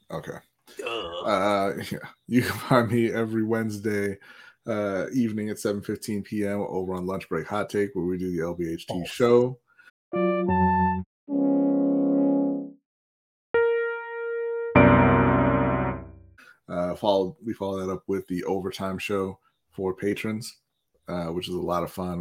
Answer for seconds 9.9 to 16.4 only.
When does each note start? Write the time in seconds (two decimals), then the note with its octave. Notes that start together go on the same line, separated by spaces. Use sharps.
10.13 F#3 F4 D5
10.49 F2 F#3 A5
11.31 F3 G#3 B3 C#4
13.54 A#4
14.75 C2 F#2 B3 D5 A#5 D7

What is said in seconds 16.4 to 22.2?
Uh, follow we follow that up with the overtime show for patrons, uh, which is a lot of fun.